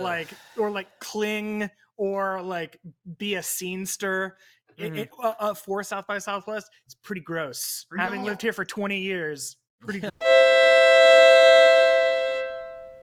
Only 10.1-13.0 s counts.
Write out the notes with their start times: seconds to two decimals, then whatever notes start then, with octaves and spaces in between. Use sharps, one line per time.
10.23 C5 E5